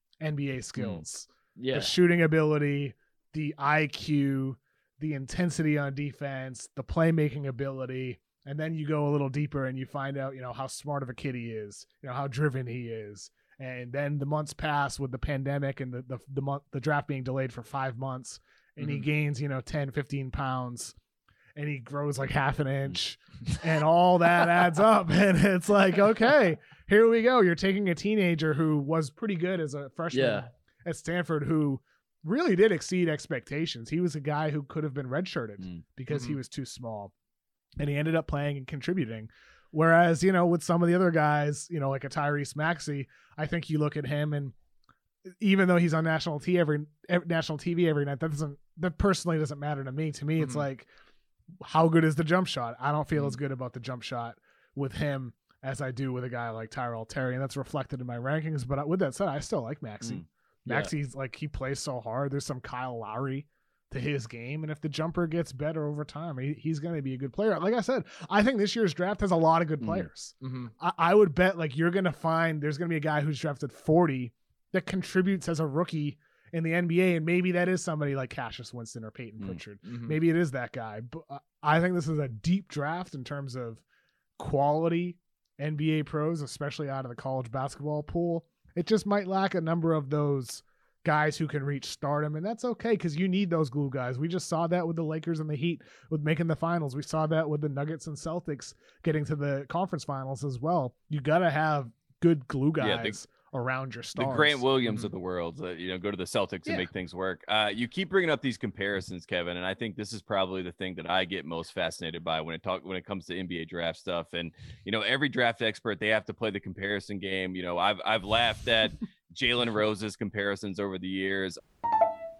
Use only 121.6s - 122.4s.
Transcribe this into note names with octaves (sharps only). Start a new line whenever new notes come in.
A#5
A5
E5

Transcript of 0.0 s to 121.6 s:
NBA skills, yeah, the shooting ability, the IQ, the intensity on defense, the playmaking ability, and then you go a little deeper and you find out, you know, how smart of a kid he is, you know, how driven he is. And then the months pass with the pandemic and the the the, month, the draft being delayed for 5 months and he Mhm. gains, you know, 10, 15 pounds and he grows like half an inch and all that adds up and it's like, okay, here we go. You're taking a teenager who was pretty good as a freshman yeah, at Stanford who really did exceed expectations. He was a guy who could have been redshirted Mm. because he Mhm. was too small. And he ended up playing and contributing. Whereas, you know, with some of the other guys, you know, like a Tyrese Maxey, I think you look at him and even though he's on national T every, ev national TV every night, that doesn't that personally doesn't matter to me. To me, it's Mhm. like how good is the jump shot? I don't feel as Mhm. good about the jump shot with him as I do with a guy like Tyrell Terry, and that's reflected in my rankings. But with that said, I still like Maxey. Mm. Yeah. Like he plays so hard. There's some Kyle Lowry to his game, and if the jumper gets better over time, he, he's going to be a good player. Like I said, I think this year's draft has a lot of good Mm. players. hmm I, I would bet like you're going to find there's going to be a guy who's drafted 40 that contributes as a rookie in the NBA, and maybe that is somebody like Cassius Winston or Peyton Mm. Pritchard. hmm Maybe it is that guy. But I think this is a deep draft in terms of quality NBA pros, especially out of the college basketball pool. It just might lack a number of those guys who can reach stardom, and that's okay because you need those glue guys. We just saw that with the Lakers and the Heat with making the finals. We saw that with the Nuggets and Celtics getting to the conference finals as well. You got to have good glue Yeah, guys the- around your stars. the. Grant Williams Mhm. of the world that you know go to the Celtics Yeah. and make things work. Uh, you keep bringing up these comparisons, Kevin, and I think this is probably the thing that I get most fascinated by when it talk when it comes to NBA draft stuff. And you know, every draft expert they have to play the comparison game. You know, I've I've laughed at Jalen Rose's comparisons over the years.